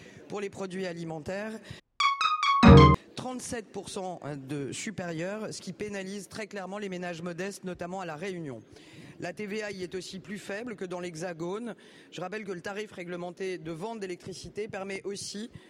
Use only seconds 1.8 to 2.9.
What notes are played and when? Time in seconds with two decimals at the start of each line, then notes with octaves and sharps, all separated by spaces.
2.00 C#6
2.21 D#6
2.43 C#6
2.63 D#2 C#3 F#3 A#3 D#6
2.77 C6